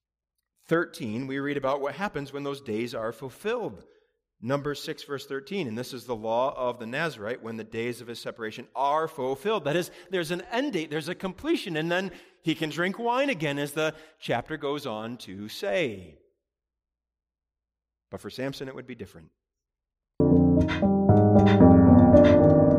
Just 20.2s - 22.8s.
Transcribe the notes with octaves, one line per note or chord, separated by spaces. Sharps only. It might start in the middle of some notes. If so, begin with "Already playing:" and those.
Already playing: F2 D3 C4
F2
D#4
G3
G#2
G3
F2
G1
D4
D#3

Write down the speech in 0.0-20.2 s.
13, we read about what happens when those days are fulfilled. Numbers 6, verse 13. And this is the law of the Nazarite when the days of his separation are fulfilled. That is, there's an end date, there's a completion, and then he can drink wine again, as the chapter goes on to say. But for Samson, it would be different.